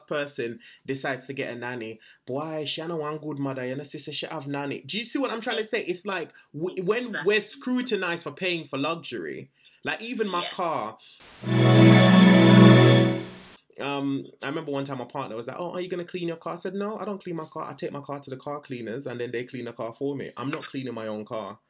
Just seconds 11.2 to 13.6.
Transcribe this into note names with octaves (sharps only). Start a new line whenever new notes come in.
B2 F#3 G#3 E4 C#6 A6